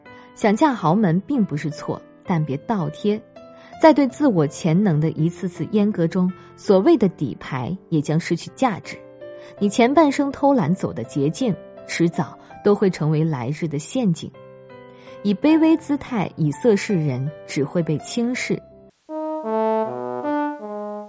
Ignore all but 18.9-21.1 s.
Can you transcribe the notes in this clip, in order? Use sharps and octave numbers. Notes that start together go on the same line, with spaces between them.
D#4
A3
B2
D4
G#3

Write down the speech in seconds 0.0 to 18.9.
想嫁豪门并不是错，但别倒贴。在对自我潜能的一次次阉割中，所谓的底牌也将失去价值。你前半生偷懒走的捷径，迟早都会成为来日的陷阱。以卑微姿态以色示人，只会被轻视。